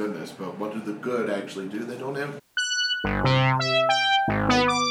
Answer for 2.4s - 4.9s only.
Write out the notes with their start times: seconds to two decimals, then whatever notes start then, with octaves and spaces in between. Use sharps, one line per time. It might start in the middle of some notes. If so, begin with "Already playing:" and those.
2.57 F#6
3.04 G1
3.24 C3
3.59 E5
3.89 G5
4.28 G#1
4.49 B3
4.68 D6